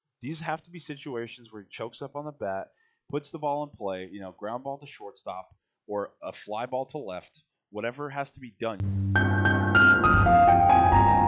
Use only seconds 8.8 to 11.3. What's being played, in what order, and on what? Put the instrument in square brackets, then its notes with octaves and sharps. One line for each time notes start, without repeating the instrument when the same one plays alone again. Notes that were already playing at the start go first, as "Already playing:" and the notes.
Already playing: [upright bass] G2
[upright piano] G6
G6
F6
[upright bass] F2 [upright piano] D#6
[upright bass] G2
[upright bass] F2 [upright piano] F5
[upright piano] G5
G#5
[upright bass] G2 [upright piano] A#5